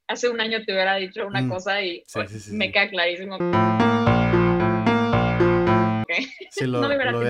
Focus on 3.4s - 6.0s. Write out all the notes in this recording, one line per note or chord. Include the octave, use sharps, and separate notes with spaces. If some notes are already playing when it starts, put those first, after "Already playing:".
Already playing: F3
A2
A#3
A#1
F3
A2
A#3
A#1
F3
A2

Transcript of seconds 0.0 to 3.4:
hace un año te hubiera dicho una mm, cosa y me queda clarísimo